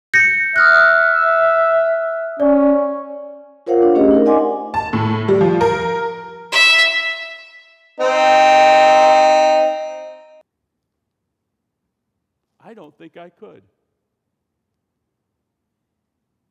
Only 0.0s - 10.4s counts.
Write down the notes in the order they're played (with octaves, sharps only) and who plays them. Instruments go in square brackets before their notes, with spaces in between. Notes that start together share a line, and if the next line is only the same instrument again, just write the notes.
[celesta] G6 A#6 C#7
[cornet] E5 [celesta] D#6 F6 F#6
[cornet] C#4 [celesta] D5
[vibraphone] F4 A#4 C5 C#5 F5 F#5
D4
A3 C#4 G4 G#4 C5 D#5
D#4 A#4
D5 D#5 F#5 G#5 C6 D6
[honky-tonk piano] A5
A2
G3
F3
A#4
[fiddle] E5
[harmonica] C4 D#4